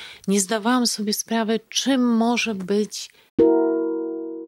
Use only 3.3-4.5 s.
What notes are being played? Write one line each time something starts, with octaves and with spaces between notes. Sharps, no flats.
E4 F#4 A#4